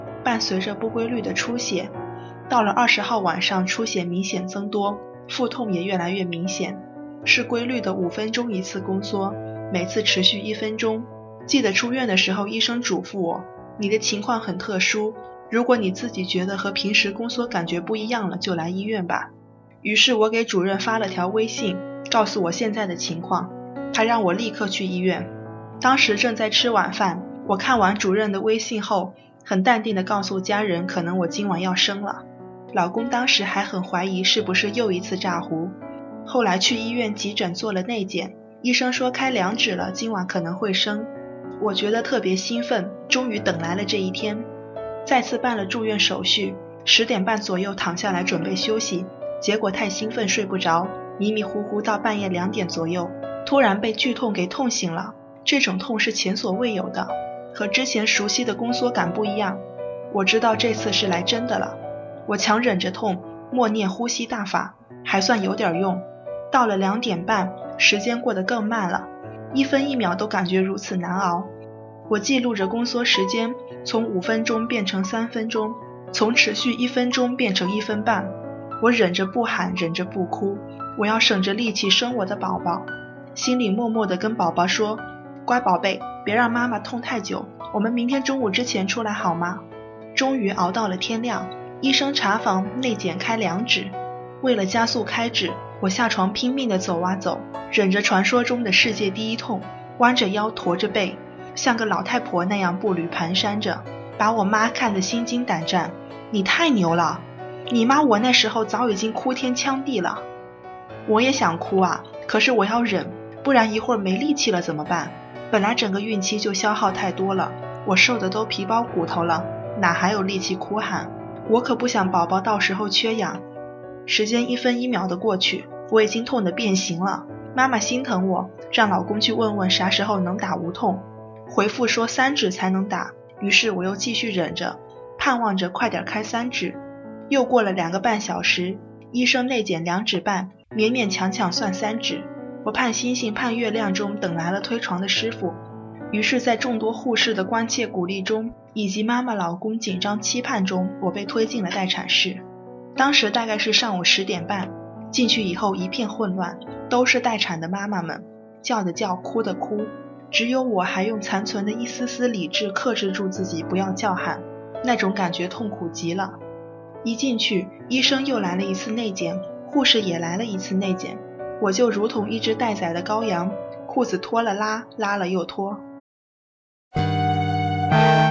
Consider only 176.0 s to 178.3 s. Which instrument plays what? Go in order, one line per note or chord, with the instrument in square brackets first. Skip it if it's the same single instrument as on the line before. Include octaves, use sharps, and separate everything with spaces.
[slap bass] G2 D#3 [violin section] F#5
[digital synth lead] D#3 [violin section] A3 D#4 [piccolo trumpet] G5